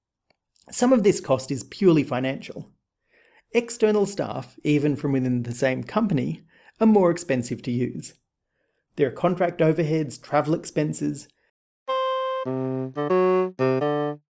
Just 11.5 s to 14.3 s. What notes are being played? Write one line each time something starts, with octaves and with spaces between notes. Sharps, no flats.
C5
C3
D3
F#3
C3
D3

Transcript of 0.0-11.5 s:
Some of this cost is purely financial. External staff, even from within the same company, are more expensive to use. There are contract overheads, travel expenses,